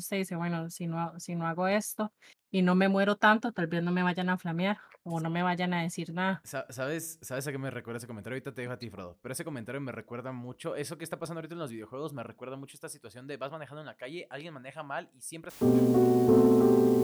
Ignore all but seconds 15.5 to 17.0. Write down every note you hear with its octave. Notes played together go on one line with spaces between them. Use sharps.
B2 A3 C4 G4
F#4
B2 A3 C4 F#4
G4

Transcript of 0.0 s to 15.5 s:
usted dice, bueno, si no, si no hago esto y no me muero tanto, tal vez no me vayan a flamear o no me vayan a decir nada. ¿Sabes, ¿Sabes a qué me recuerda ese comentario? Ahorita te dejo a ti, Frodo. Pero ese comentario me recuerda mucho, eso que está pasando ahorita en los videojuegos, me recuerda mucho esta situación de vas manejando en la calle, alguien maneja mal y siempre